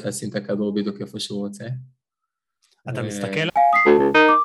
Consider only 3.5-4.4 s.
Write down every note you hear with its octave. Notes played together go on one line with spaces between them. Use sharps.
F5 G#5
D#6 B6 C7
D2 A5
C#2
D#4 A#4
D6